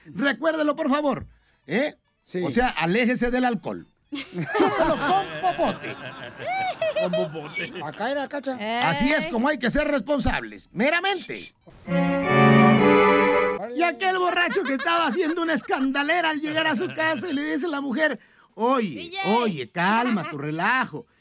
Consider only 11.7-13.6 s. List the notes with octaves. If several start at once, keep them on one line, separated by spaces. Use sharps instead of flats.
F3 C#4
C#3 G3 A3 F#4 D5
G3 D4 G#4 A4 B4 D5